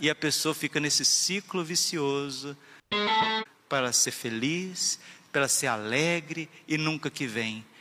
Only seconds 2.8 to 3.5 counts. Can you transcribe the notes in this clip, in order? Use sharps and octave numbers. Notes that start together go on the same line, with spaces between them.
G#3
A3
A3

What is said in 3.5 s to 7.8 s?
para ser feliz, para ser alegre e nunca que vem.